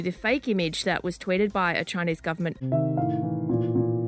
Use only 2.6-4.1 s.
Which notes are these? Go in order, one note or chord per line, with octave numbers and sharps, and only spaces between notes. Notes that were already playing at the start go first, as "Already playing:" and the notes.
Already playing: C3
D#3 E5
A2 F5
E3
A#2
A#2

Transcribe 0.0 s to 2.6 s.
the fake image that was tweeted by a Chinese government